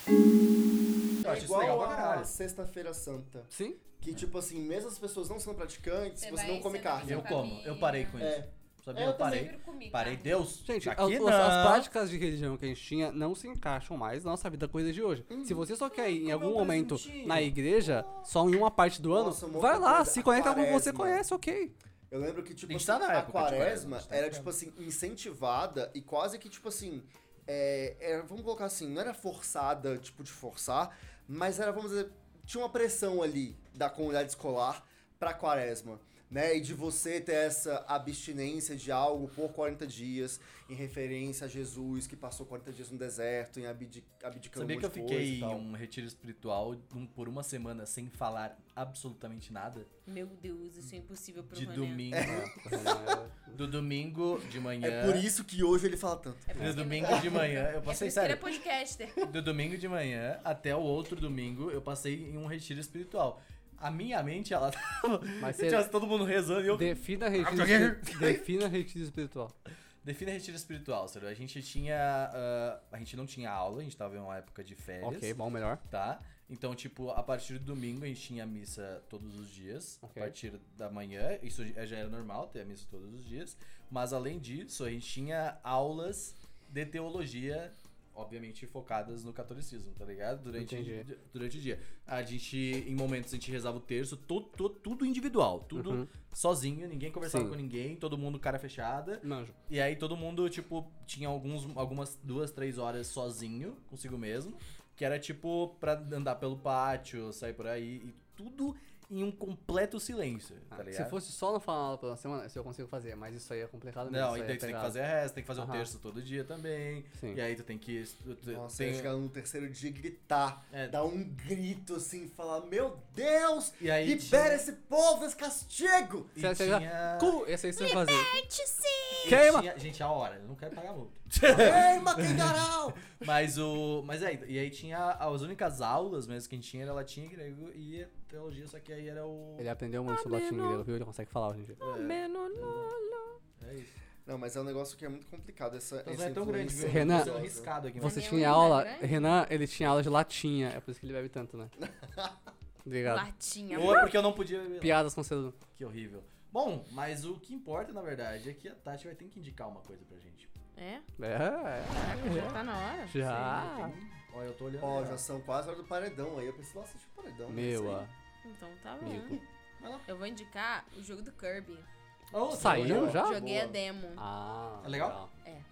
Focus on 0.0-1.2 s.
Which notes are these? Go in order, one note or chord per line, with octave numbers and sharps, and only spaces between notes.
G#3 A3 C#4 D4 E4 G#4